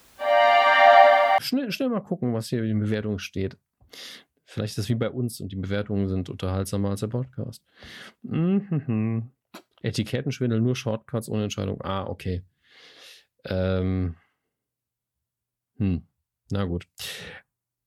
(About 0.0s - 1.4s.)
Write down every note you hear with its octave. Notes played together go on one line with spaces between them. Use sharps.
D5 F5 G5 A#5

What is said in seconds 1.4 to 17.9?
Schnell, schnell mal gucken, was hier in den Bewertungen steht. Vielleicht ist das wie bei uns und die Bewertungen sind unterhaltsamer als der Podcast. Mhm. Etikettenschwindel, nur Shortcuts ohne Entscheidung. Ah, okay. Ähm. Hm. Na gut.